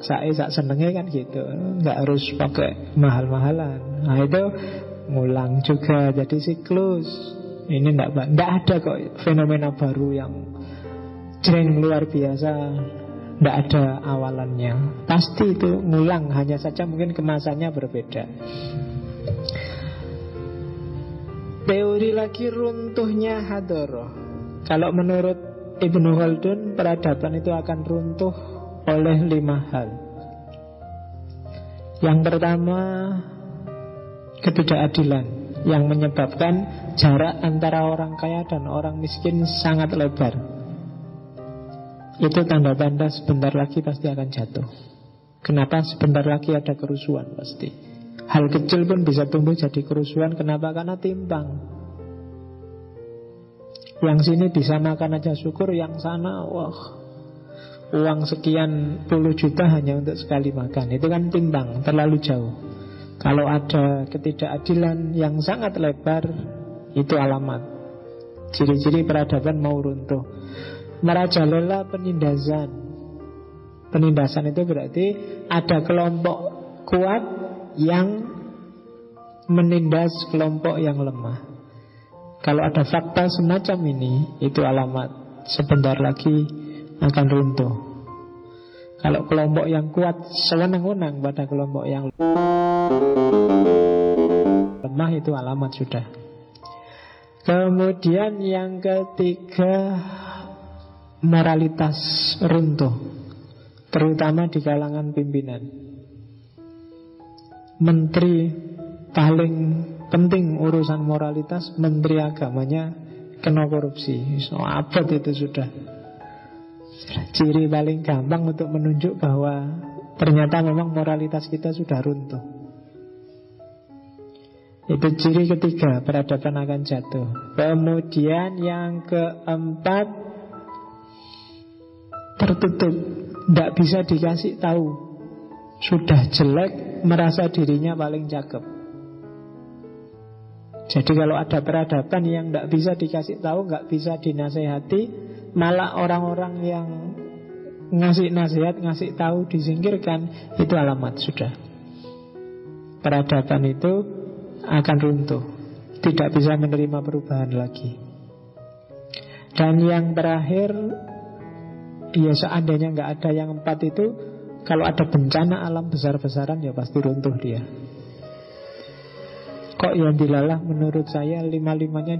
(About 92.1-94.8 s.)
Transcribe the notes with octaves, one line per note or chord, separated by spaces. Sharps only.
E3
F3
C3
C#3
C3
G#2
G2
F2
E2
F2
G2